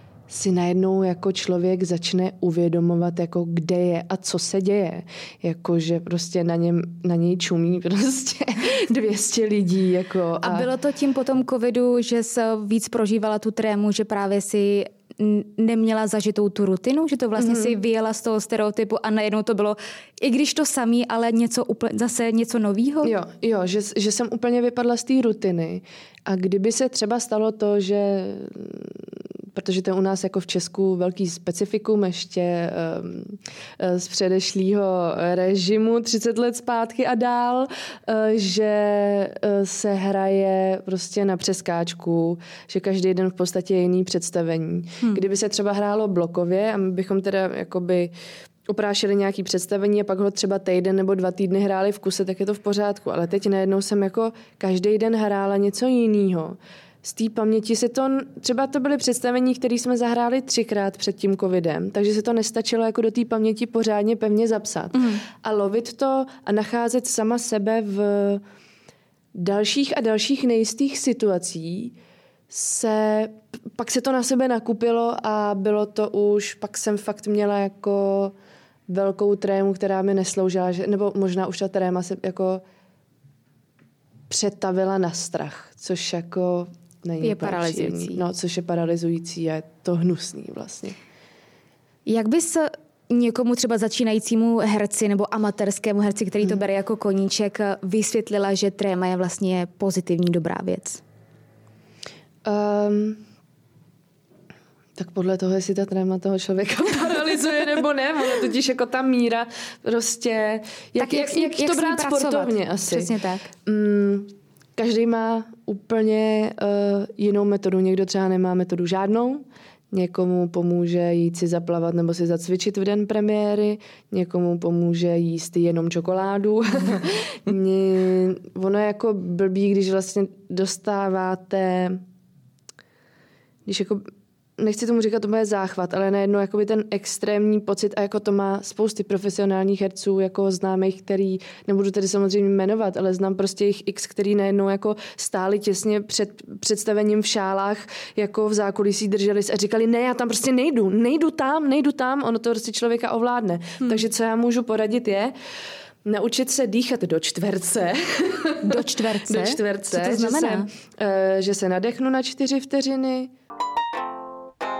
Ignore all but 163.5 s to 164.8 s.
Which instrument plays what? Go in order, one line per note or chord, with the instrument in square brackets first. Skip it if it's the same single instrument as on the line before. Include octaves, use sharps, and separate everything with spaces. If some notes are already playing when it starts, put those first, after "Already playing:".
Already playing: [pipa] D3 G3 A#3
B5
A#5
F3 A3 C4
C3 F3 G#3 C4